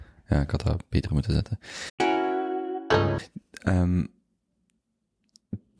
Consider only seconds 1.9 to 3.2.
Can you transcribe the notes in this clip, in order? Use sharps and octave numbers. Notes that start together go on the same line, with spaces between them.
C#4 E4 F#4 A#4
C#2 G2 A3 C#4 D#4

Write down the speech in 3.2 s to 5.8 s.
Ehm